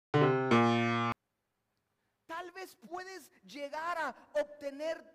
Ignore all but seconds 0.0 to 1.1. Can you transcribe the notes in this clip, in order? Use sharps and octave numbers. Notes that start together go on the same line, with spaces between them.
D3
C3
A#2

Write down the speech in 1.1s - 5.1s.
Tal vez puedes llegar a obtener